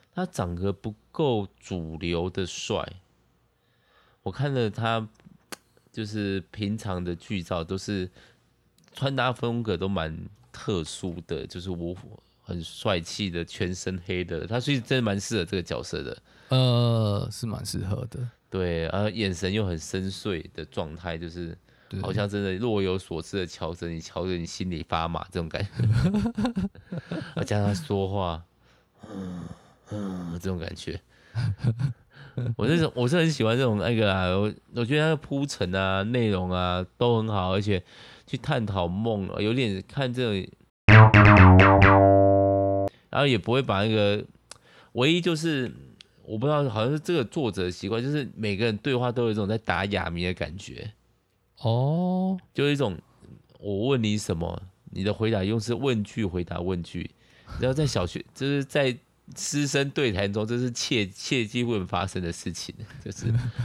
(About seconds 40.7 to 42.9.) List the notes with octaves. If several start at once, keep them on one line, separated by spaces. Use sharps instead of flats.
G#2
A2
G#2
G#2
F#2
G2
G2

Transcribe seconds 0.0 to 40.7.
他长得不够主流的帅，我看了他就是平常的剧照都是穿搭风格都蛮特殊的，就是我很帅气的全身黑的，他所以真的蛮适合这个角色的。呃，是蛮适合的。对，然后眼神又很深邃的状态，就是好像真的若有所思的瞧着你，瞧着你心里发麻这种感觉。而 加上他说话，嗯嗯，这种感觉，我是我是很喜欢这种那个啊，我我觉得他的铺陈啊、内容啊都很好，而且去探讨梦，有点看这种，